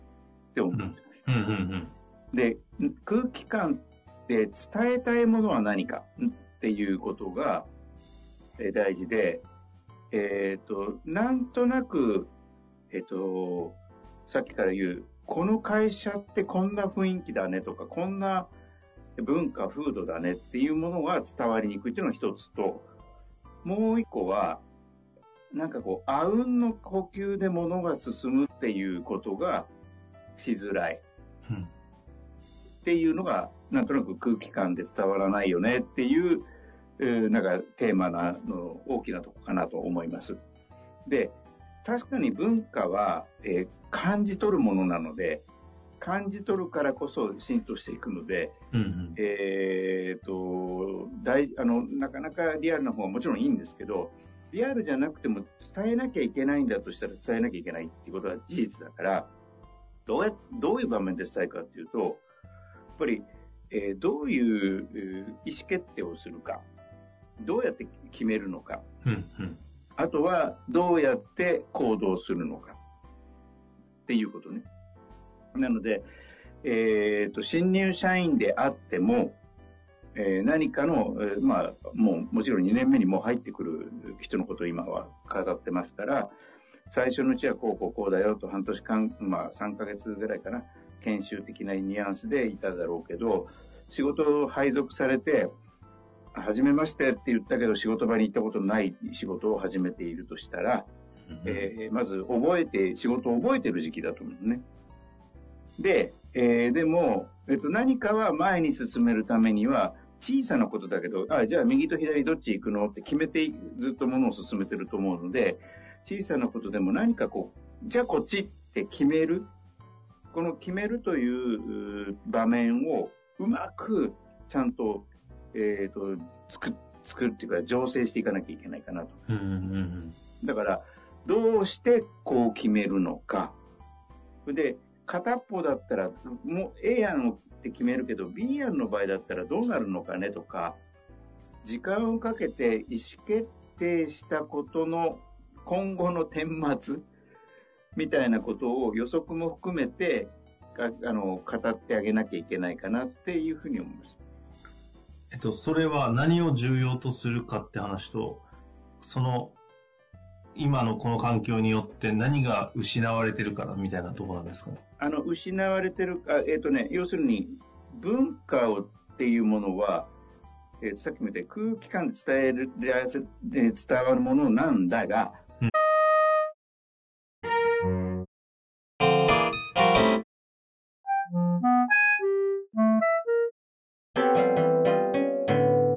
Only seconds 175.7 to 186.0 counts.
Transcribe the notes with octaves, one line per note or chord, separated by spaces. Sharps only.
D#5
A#4
F#2
D3 F3 C4
E3 A#3 D4 G#4 D5
D#6
F3 G3 F4 F#4 A#4
G3 A3 C4 C#4 D#4 E4
G5
F3
B3
G#5
G4
A3
E5
A#4
B3 C4 F#4 G4 A4 C#5
F3 G3 F5
E3 G3
G3 F4 D#5
C#4
A2 D3 B3 C6